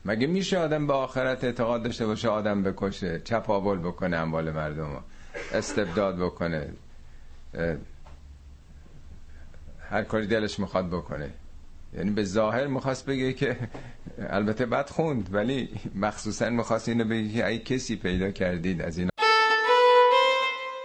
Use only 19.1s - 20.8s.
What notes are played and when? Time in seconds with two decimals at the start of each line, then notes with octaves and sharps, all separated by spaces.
19.19 A4
19.65 B4
20.12 C5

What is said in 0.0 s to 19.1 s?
مگه میشه آدم به آخرت اعتقاد داشته باشه آدم بکشه چپاول بکنه اموال مردم استبداد بکنه هر کاری دلش می‌خواد بکنه. یعنی به ظاهر می‌خواست بگه که البته بد خوند ولی مخصوصا می‌خواست اینو بگه که ای کسی پیدا کردید از این